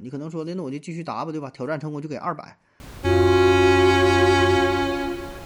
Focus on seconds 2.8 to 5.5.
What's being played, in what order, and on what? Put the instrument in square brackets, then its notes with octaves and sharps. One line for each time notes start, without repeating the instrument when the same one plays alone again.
[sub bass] F#2 [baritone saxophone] C#4 [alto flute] F4 [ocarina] F#4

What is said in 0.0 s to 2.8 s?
你可能说的，那我就继续答吧，对吧？挑战成功就给二百，